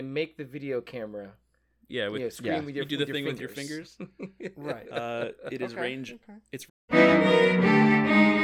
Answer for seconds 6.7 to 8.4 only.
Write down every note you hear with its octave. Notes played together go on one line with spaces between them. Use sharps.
E3 G3 B3 C#4 D#4 E4
F#3 B3 A#4
D3 A3 G4 A4
G#3 D#4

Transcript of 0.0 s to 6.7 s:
to make the video camera yeah, you with know, screen yeah, with you do the with thing your with your fingers. Right. Uh, it is Okay, range. okay. It's